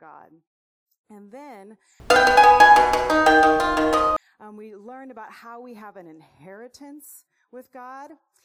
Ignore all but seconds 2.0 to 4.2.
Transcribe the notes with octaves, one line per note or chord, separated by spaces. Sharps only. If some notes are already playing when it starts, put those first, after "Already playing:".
B3 F5
G5
B3
G#5
B3
B2 G#5
B2
B2
D#4
D#3 G5
D#3
F4
D#3
F3 D#5